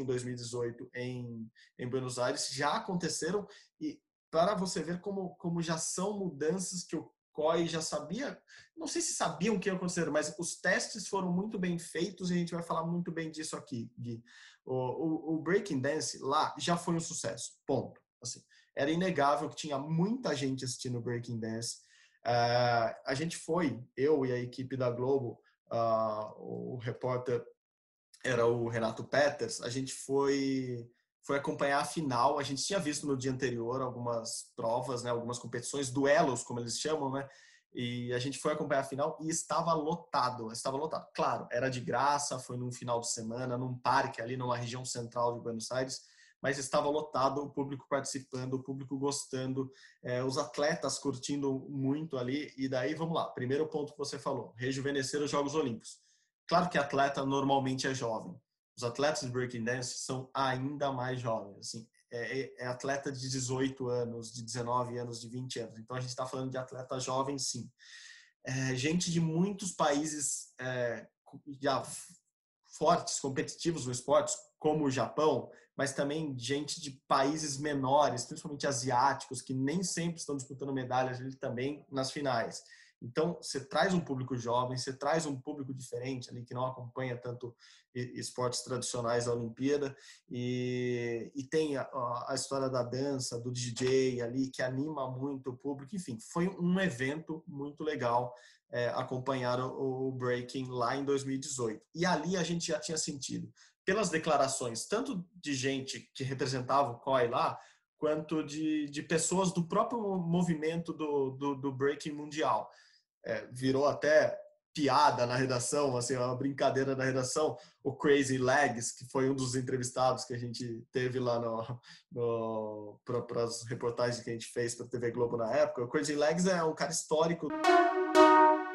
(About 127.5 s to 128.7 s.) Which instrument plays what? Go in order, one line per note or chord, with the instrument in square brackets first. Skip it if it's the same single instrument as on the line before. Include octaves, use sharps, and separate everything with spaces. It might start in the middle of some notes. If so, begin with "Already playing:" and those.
Already playing: [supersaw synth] D#4
[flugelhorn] F4 [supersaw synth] F#4
[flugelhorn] D#4 [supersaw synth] F#4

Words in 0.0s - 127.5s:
2018 em, em Buenos Aires já aconteceram e para você ver como, como já são mudanças que o COI já sabia, não sei se sabiam que ia acontecer, mas os testes foram muito bem feitos e a gente vai falar muito bem disso aqui, Gui. O, o, o Breaking Dance lá já foi um sucesso, ponto. Assim, era inegável que tinha muita gente assistindo Breaking Dance. Uh, a gente foi, eu e a equipe da Globo, uh, o repórter era o Renato Peters, a gente foi foi acompanhar a final. A gente tinha visto no dia anterior algumas provas, né, algumas competições, duelos, como eles chamam, né? E a gente foi acompanhar a final e estava lotado, estava lotado. Claro, era de graça, foi num final de semana, num parque ali numa região central de Buenos Aires, mas estava lotado, o público participando, o público gostando, é, os atletas curtindo muito ali. E daí, vamos lá, primeiro ponto que você falou, rejuvenescer os Jogos Olímpicos. Claro que atleta normalmente é jovem. Os atletas de breaking dance são ainda mais jovens. Assim, é, é, é atleta de 18 anos, de 19 anos, de 20 anos. Então a gente está falando de atleta jovem, sim. É, gente de muitos países é, já fortes, competitivos no esporte, como o Japão, mas também gente de países menores, principalmente asiáticos, que nem sempre estão disputando medalhas ali também nas finais. Então, você traz um público jovem, você traz um público diferente ali que não acompanha tanto esportes tradicionais da Olimpíada e, e tem a, a, história da dança, do DJ ali que anima muito o público. Enfim, foi um evento muito legal é, acompanhar o, o breaking lá em 2018. E ali a gente já tinha sentido pelas declarações tanto de gente que representava o COI lá quanto de, de pessoas do próprio movimento do, do, do breaking mundial é, virou até piada na redação, assim, uma brincadeira na redação, o Crazy Legs, que foi um dos entrevistados que a gente teve lá no, no para as reportagens que a gente fez para a TV Globo na época. O Crazy Legs é um cara histórico